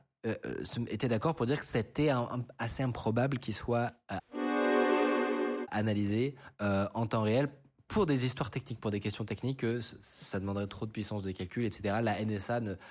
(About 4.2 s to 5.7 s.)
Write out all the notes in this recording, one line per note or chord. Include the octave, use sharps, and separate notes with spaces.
B3 D4 F#4 G#4 C5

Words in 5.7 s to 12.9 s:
analysé euh, en temps réel pour des histoires techniques, pour des questions techniques, que ça demanderait trop de puissance de calcul, etc. La NSA, ne,